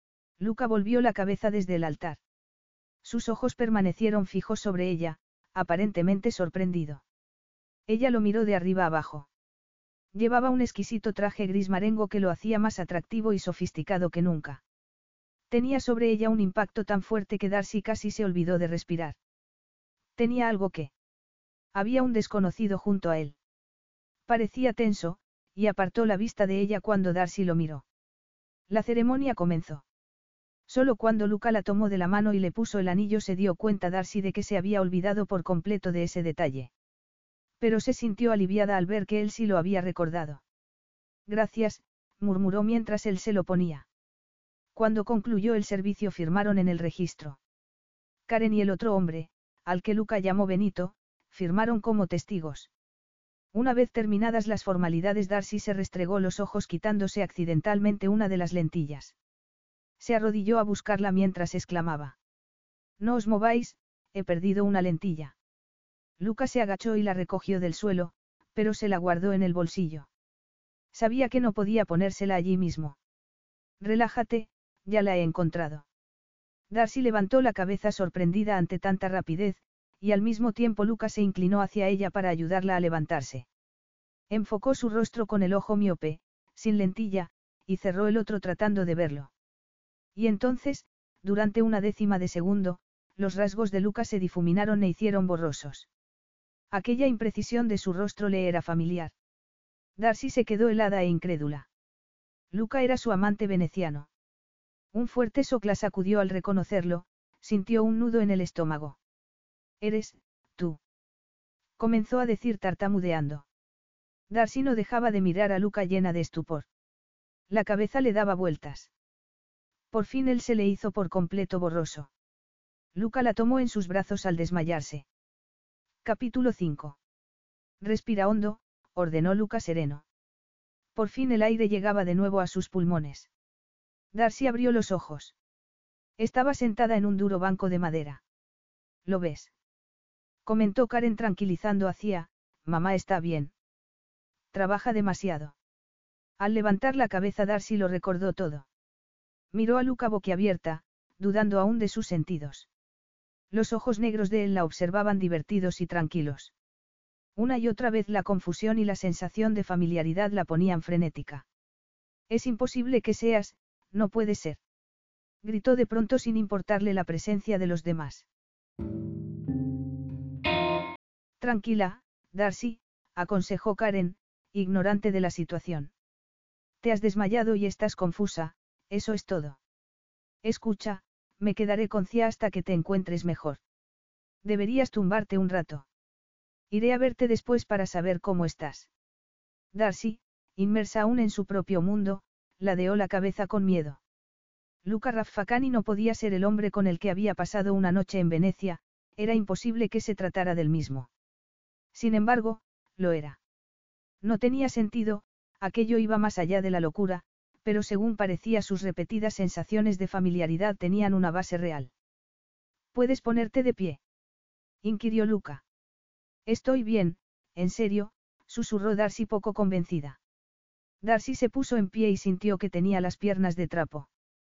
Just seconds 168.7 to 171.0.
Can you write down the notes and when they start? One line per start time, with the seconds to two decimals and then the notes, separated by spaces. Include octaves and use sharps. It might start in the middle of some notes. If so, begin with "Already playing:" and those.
168.79 E2 A2 D#3 G3
169.48 F2 C#3 C4
170.09 B2
170.45 F2 E3 D#4 F4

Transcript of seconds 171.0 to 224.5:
Tranquila, Darcy, aconsejó Karen, ignorante de la situación. Te has desmayado y estás confusa, eso es todo. Escucha, me quedaré con hasta que te encuentres mejor. Deberías tumbarte un rato. Iré a verte después para saber cómo estás. Darcy, inmersa aún en su propio mundo, ladeó la cabeza con miedo. Luca Raffacani no podía ser el hombre con el que había pasado una noche en Venecia, era imposible que se tratara del mismo. Sin embargo, lo era. No tenía sentido, aquello iba más allá de la locura, pero según parecía sus repetidas sensaciones de familiaridad tenían una base real. ¿Puedes ponerte de pie? inquirió Luca. Estoy bien, en serio, susurró Darcy poco convencida. Darcy se puso en pie y sintió que tenía las piernas de trapo.